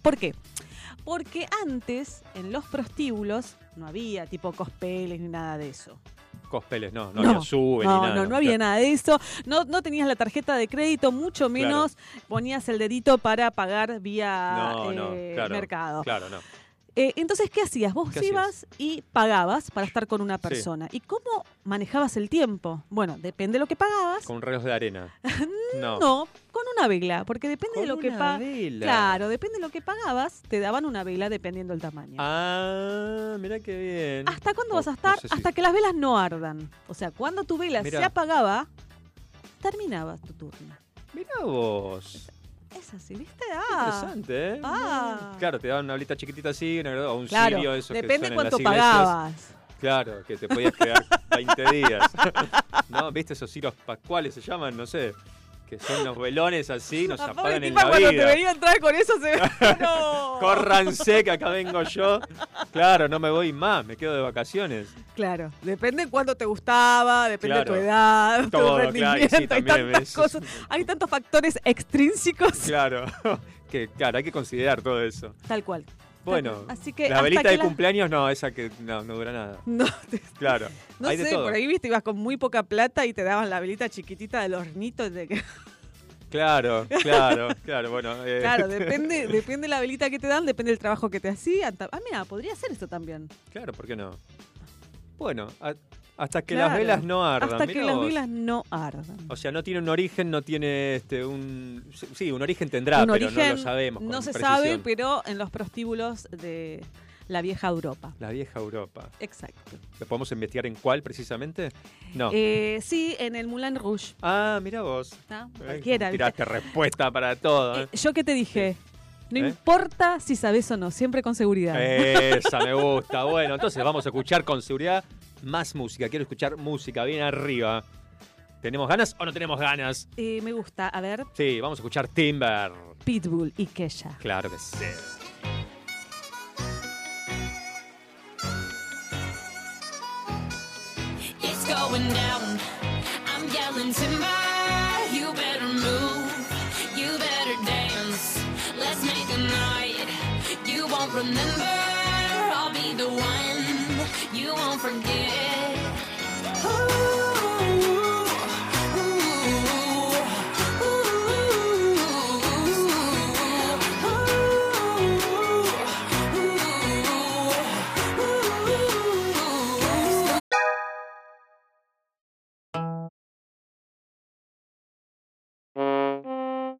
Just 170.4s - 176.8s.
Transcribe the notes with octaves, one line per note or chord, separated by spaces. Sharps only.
B4 D#5 G5 G#5
E3
C#3
C4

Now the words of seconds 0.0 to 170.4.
¿Por qué? Porque antes, en los prostíbulos, no había tipo cospeles ni nada de eso. Cospeles, no, no, había sube no, ni nada. no, no había nada de eso. No, no tenías la tarjeta de crédito, mucho menos ponías el dedito para pagar vía No, no, eh, mercado. Claro, no. Eh, entonces, ¿qué hacías? Vos ¿Qué ibas y pagabas para estar con una persona. ¿Y cómo manejabas el tiempo? Bueno, depende de lo que pagabas. Con reloj de arena. No. No, con una vela, porque depende de lo que una pagabas. vela. Claro, depende de lo que pagabas, te daban una vela dependiendo del tamaño. Ah, mira qué bien. ¿Hasta cuándo Oh, vas a no estar? sé si- Hasta que las velas no ardan. O sea, cuando tu vela Mirá. se apagaba, terminaba tu turno. Mirá vos. Es así, ¿viste? Ah, Interesante, ¿eh? Ah. Claro, te daban una bolita chiquitita así, o un claro, cirio, eso que depende en cuánto las iglesias. pagabas. Claro, que te podías quedar 20 días. ¿No? ¿Viste esos ciros pascuales se llaman? No sé. Que son unos velones así, nos apagan en la cuando te vida. venía a entrar con eso se no. Córranse que acá vengo yo. Claro, no me voy más, me quedo de vacaciones. Claro, depende cuánto te gustaba, depende de tu edad, Todo, tu claro, rendimiento, sí, hay tantas cosas, hay tantos factores extrínsecos. Claro, que claro, hay que considerar todo eso. Tal cual. Bueno, Así que la velita que de la- cumpleaños no, esa que no, no dura nada. No, te- Claro, no hay de sé, todo. por ahí viste, ibas con muy poca plata y te daban la velita chiquitita del hornito. De que... Claro, claro, claro, bueno. eh, Claro, depende, depende la velita que te dan, depende del trabajo que te hacían. Ah, mira, podría ser esto también. Claro, ¿por qué no? Bueno, a- hasta que Claro, las velas no ardan. Hasta que las velas no ardan. O sea, no tiene un origen, no tiene este un sí, un origen tendrá, Un pero origen no lo sabemos. no se precisión. sabe, pero en los prostíbulos de la vieja Europa. La vieja Europa. Exacto. ¿Lo podemos investigar en cuál precisamente? No. Eh, sí, en el Moulin Rouge. ah, mira vos. Eh, Cualquiera. Tiraste respuesta para todo. Eh, ¿eh? yo que te dije, no ¿Eh? importa si sabes o no, siempre con seguridad. Esa me gusta. Bueno, entonces vamos a escuchar con seguridad más música. Quiero escuchar música bien arriba. ¿Tenemos ganas o no tenemos ganas? Eh, me gusta, a ver, Sí, vamos a escuchar Timber. Pitbull y Kesha. Claro que sí. It's going down. I'm yelling timber. Won't remember. I'll be the one. You won't forget.